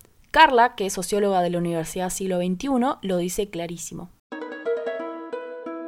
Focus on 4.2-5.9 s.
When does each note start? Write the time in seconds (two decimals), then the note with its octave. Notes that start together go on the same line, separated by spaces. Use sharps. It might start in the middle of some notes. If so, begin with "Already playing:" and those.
4.32 D#4 C#5
4.41 B4
4.52 C#5
4.65 A#4 E5
4.77 D#5
4.86 C#5 E5
4.99 E4
5.33 B4
5.66 E4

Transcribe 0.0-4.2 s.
Carla, que es socióloga de la Universidad Siglo XXI, lo dice clarísimo.